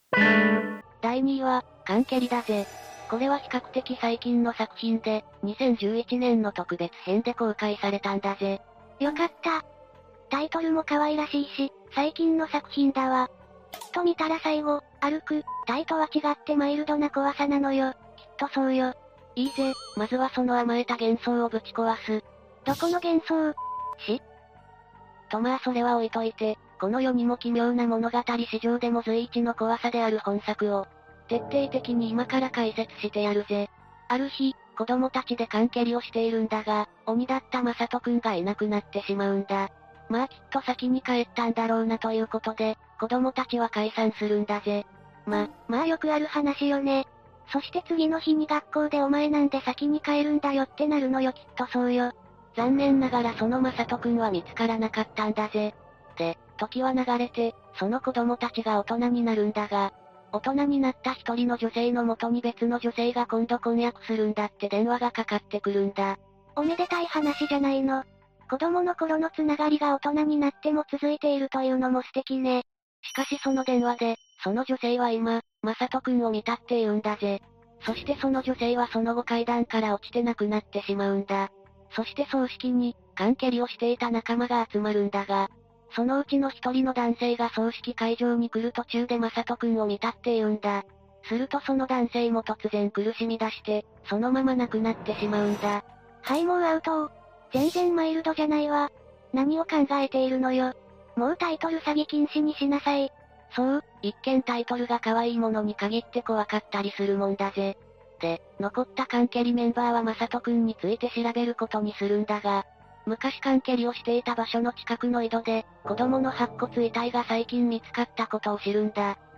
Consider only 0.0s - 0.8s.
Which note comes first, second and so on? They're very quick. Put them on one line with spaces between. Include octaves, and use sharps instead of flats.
B4 G#3 D4 A3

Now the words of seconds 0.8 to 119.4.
第2位は、カンケリだぜ。これは比較的最近の作品で、2011年の特別編で公開されたんだぜ。よかった。タイトルも可愛らしいし、最近の作品だわ。きっと見たら最後、歩く、タイとは違ってマイルドな怖さなのよ。きっとそうよ。いいぜ、まずはその甘えた幻想をぶち壊す。どこの幻想？しとまあそれは置いといて、この世にも奇妙な物語史上でも随一の怖さである本作を、徹底的に今から解説してやるぜ。ある日、子供たちで缶蹴りをしているんだが、鬼だったマサトくんがいなくなってしまうんだ。まあきっと先に帰ったんだろうなということで、子供たちは解散するんだぜ。ま、まあよくある話よね。そして次の日に学校でお前なんで先に帰るんだよってなるのよきっとそうよ。残念ながらそのマサトくんは見つからなかったんだぜ。で、時は流れて、その子供たちが大人になるんだが、大人になった一人の女性の元に別の女性が今度婚約するんだって電話がかかってくるんだ。おめでたい話じゃないの。子供の頃のつながりが大人になっても続いているというのも素敵ね。しかしその電話で、その女性は今、マサトくんを見たって言うんだぜ。そしてその女性はその後階段から落ちて亡くなってしまうんだ。そして葬式に、缶蹴りをしていた仲間が集まるんだが、そのうちの一人の男性が葬式会場に来る途中でマサトくんを見たって言うんだ。するとその男性も突然苦しみ出して、そのまま亡くなってしまうんだ。はいもうアウト全然マイルドじゃないわ。何を考えているのよ。もうタイトル詐欺禁止にしなさい。そう、一見タイトルが可愛いものに限って怖かったりするもんだぜ。で、残ったカンケリメンバーはマサトくんについて調べることにするんだが、昔関係りをしていた場所の近くの井戸で、子供の白骨遺体が最近見つかったことを知るんだ。